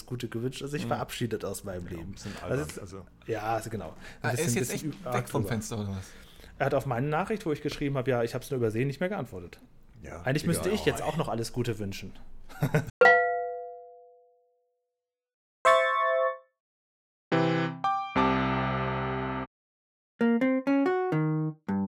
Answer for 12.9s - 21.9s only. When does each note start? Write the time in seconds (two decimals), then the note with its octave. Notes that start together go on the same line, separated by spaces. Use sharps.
13.01 B4 F5
15.65 C5 E5 C#6 A6
17.32 C3 E3 C4
17.84 G5 D6
18.15 C2 C3 A5 D6
20.21 A#3
20.41 C4
20.67 C#4
20.86 F#4
21.12 D#3
21.68 G2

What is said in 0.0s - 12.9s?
Gute gewünscht und sich verabschiedet aus meinem Leben. Ein bisschen Also, albern. Also, ja, also genau. Ah, er ist jetzt echt weg vom drüber. Fenster oder was? Er hat auf meine Nachricht, wo ich geschrieben habe, ja, ich habe es nur übersehen, nicht mehr geantwortet. ja, Eigentlich müsste ich jetzt auch noch alles Gute wünschen.